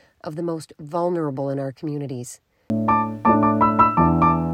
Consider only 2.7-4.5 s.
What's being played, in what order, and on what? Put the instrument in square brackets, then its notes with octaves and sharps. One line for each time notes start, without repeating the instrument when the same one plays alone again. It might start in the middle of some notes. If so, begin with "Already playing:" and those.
Already playing: [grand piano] A2 A3 D4
A5 D6
A2 A3 D4 A5 D6
A5 D6
B5 E6
B5 E6
E2 E3 B3 D4 A5 D6
A5 D6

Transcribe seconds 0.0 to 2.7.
of the most vulnerable in our communities